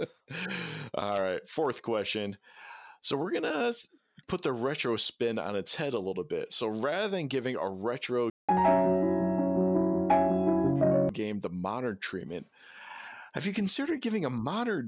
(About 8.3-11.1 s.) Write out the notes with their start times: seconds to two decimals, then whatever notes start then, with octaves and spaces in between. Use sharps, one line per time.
8.49 F#3 G#5
8.57 A#5
8.64 C#4 E5 G#5
8.85 F#3
9.02 E4
9.20 F#3
9.38 C#4
9.56 F#3
9.75 E4
9.93 F#3
10.10 C#4 E5 G#5
10.29 F#3
10.47 E4
10.64 C#3
10.81 F#3 D#5
10.91 C#5